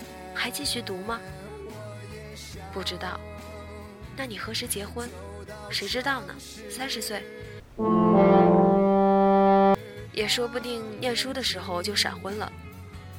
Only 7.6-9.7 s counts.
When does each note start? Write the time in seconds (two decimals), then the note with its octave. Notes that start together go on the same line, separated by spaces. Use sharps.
7.79 A2 F3 A3
8.11 G3
8.43 G3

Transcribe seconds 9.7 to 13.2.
也说不定念书的时候就闪婚了。